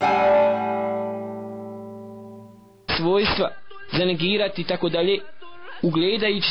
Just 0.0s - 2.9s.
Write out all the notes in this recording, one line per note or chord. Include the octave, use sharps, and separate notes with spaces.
A2 G3 F#5 G#5 A5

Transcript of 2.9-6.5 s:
svojstva zanegirati tako dalje ugledajući